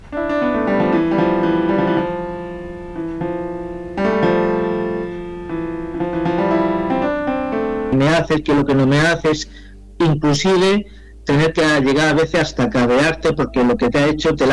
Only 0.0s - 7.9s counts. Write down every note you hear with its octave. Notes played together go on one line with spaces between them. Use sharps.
D4
E4
D4
B3
A3
G3
F3
E3
G3
F3
E3
G3
F3
E3
F3
E3
F3
G3
A3
G3
F3
E3
E3
F3
E3
F3
G3
E4
C4
D4
C4
A3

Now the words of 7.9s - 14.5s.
me haces, qué es lo que no me haces, inclusive tener que llegar a veces hasta cabearte porque lo que te ha hecho te lo